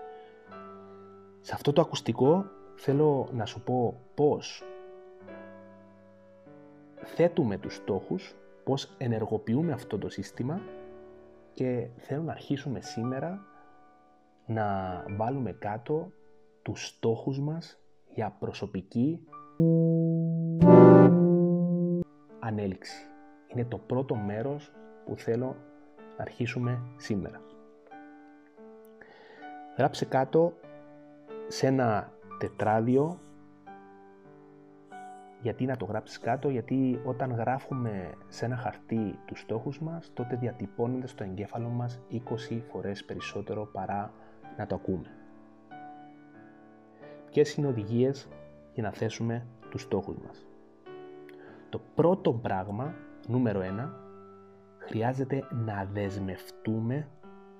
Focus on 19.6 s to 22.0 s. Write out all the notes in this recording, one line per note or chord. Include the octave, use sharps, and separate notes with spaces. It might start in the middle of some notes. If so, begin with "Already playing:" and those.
Already playing: E3
B2 F3 G3 D4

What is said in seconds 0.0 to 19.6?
Σε αυτό το ακουστικό θέλω να σου πω πώς θέτουμε τους στόχους, πώς ενεργοποιούμε αυτό το σύστημα και θέλω να αρχίσουμε σήμερα να βάλουμε κάτω τους στόχους μας για προσωπική